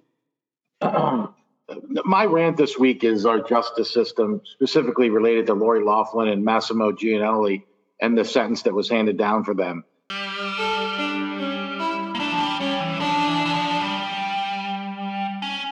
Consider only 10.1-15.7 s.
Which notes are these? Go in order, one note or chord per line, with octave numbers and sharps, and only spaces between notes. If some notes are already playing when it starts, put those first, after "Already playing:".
Already playing: G3
A4
D4
C#4
E4
A#3
A3 D4
F3
G3
G3 C#4
E3
F3 D4
E3
E3
F3
G3
C#4